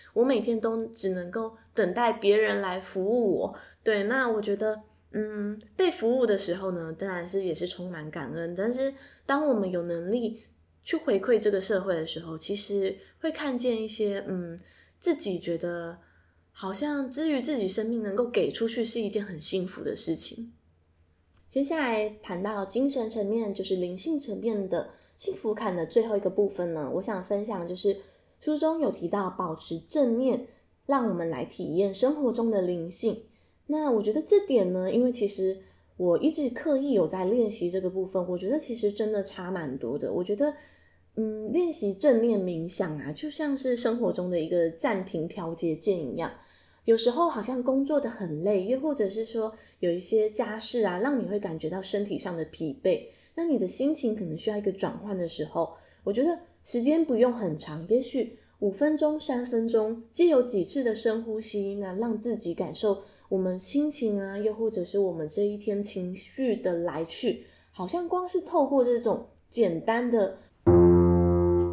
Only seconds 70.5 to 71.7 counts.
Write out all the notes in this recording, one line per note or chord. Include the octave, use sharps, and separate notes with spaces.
F2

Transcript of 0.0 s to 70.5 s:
我每天都只能够等待别人来服务我。对，那我觉得，嗯，被服务的时候呢，当然是也是充满感恩。但是，当我们有能力去回馈这个社会的时候，其实会看见一些，嗯，自己觉得。好像之于自己生命能够给出去是一件很幸福的事情。接下来谈到精神层面，就是灵性层面的幸福感的最后一个部分呢，我想分享就是书中有提到保持正念，让我们来体验生活中的灵性。那我觉得这点呢，因为其实我一直刻意有在练习这个部分，我觉得其实真的差蛮多的。我觉得。嗯，练习正念冥想啊，就像是生活中的一个暂停调节键一样。有时候好像工作的很累，又或者是说有一些家事啊，让你会感觉到身体上的疲惫。那你的心情可能需要一个转换的时候，我觉得时间不用很长，也许五分钟、三分钟，借由几次的深呼吸，那让自己感受我们心情啊，又或者是我们这一天情绪的来去，好像光是透过这种简单的。